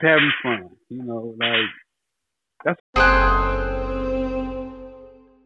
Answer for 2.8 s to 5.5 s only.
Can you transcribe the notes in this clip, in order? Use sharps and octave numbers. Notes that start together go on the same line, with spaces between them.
F#1 C4 G#4 A4 C5 G5 G#5 F#6